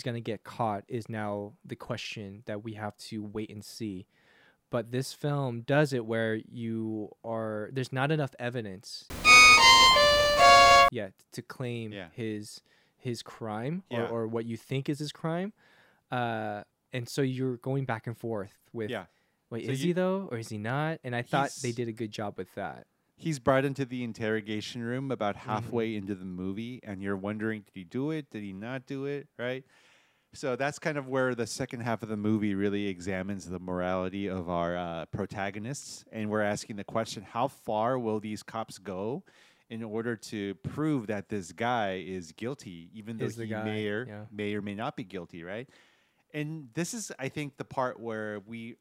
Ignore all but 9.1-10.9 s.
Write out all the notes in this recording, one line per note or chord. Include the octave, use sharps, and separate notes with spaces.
D#6 C#7
A#5 C6
D5
C#5 F5